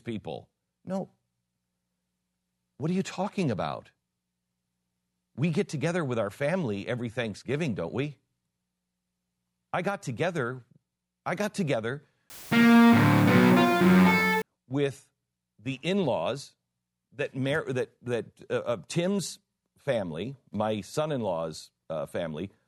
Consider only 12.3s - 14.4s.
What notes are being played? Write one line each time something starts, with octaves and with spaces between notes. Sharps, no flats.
A#3
A2 D3
F#3 B3
F4
F#2
A4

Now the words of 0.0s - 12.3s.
people. No. What are you talking about? We get together with our family every Thanksgiving, don't we? I got together I got together